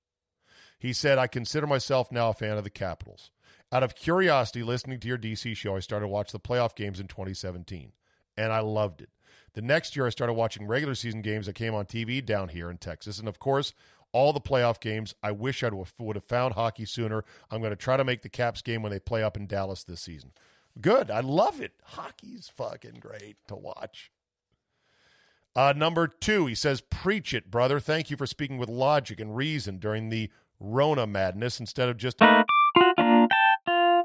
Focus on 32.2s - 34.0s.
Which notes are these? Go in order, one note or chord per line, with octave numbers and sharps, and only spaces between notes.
A3 A#3 D#4 B4
D6
F4 F#4
A#3 C#4 D4 F4
G5 A5
F4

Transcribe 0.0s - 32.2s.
He said, I consider myself now a fan of the Capitals. Out of curiosity, listening to your DC show, I started watching the playoff games in 2017, and I loved it. The next year, I started watching regular season games that came on TV down here in Texas. And of course, all the playoff games. I wish I would have found hockey sooner. I'm going to try to make the Caps game when they play up in Dallas this season. Good. I love it. Hockey's fucking great to watch. Uh, number two, he says, Preach it, brother. Thank you for speaking with logic and reason during the Rona madness instead of just